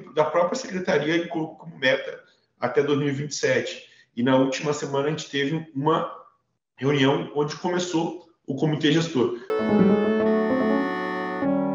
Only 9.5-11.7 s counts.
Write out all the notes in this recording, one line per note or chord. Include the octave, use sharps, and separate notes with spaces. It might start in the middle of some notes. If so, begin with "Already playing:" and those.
Already playing: F#3 B3 D#4 F#4 A4
A3
G#3
G3
G#3
A3
A2 F#3 A3 B3 D4 F#4
C4
A3
C#4
F#2 D#3 G3 C#4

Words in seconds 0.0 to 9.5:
da própria secretaria e colocou como meta até 2027. E na última semana a gente teve uma reunião onde começou o comitê gestor.